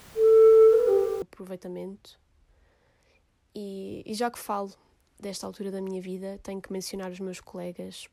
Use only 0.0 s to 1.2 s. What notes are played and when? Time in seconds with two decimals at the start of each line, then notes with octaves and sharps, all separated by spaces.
0.16 A4
0.72 B4
0.86 G4